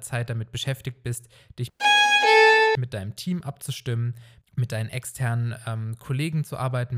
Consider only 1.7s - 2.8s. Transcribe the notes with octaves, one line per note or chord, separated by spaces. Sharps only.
G#5
A4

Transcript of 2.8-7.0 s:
mit deinem Team abzustimmen, mit deinen externen ähm, Kollegen zu arbeiten,